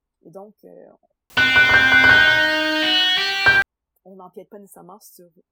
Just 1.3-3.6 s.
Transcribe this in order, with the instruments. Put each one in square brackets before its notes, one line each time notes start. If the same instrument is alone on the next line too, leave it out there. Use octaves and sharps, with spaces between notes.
[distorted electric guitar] C4 [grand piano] F#6
[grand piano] F#6
F#6
G6
F#6
F#6
[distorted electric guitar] D#4 [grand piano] G6
[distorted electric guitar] F#4
G4
[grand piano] G6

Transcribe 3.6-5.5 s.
on n'empiète pas nécessairement sur